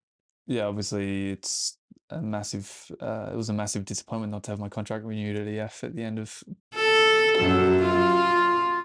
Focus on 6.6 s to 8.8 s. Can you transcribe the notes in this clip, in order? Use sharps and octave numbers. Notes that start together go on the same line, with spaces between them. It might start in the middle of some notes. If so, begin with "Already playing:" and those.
A4
F#2
F4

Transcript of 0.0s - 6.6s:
Yeah, obviously it's a massive. Uh, it was a massive disappointment not to have my contract renewed at EF at the end of